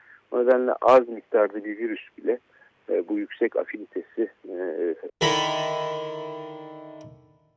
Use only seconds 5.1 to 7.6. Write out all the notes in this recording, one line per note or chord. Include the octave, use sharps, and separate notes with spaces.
D3 D#3 E4 A4 A#5 B5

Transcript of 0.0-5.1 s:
O nedenle az miktarda bir virüs bile e, bu yüksek afinitesi e,